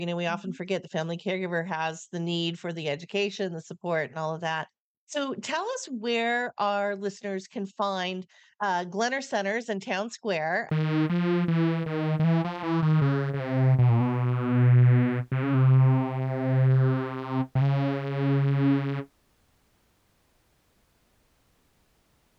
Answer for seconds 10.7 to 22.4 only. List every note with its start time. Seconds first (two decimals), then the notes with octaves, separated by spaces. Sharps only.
10.71 D#3
11.10 F3
11.48 E3
11.86 D#3
12.19 D#3
12.24 E3
12.45 F3
12.63 E3
12.82 D#3
13.01 C#3
13.34 C#3
13.40 C3
13.79 B2
13.89 A#2
14.00 B2
15.32 C3
15.43 C#3
15.54 C3
17.55 C3
17.61 C#3